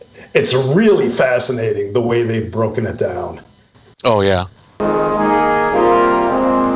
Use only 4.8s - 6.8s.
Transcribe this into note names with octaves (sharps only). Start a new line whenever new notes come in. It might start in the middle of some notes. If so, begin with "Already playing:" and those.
Already playing: F2 D#3 G#3
D#3 A#3 D#4 G#4
C3 G3 A#3 F4 A#4
A#2 G#3 C4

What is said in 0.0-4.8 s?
it's really fascinating the way they've broken it down. Oh yeah.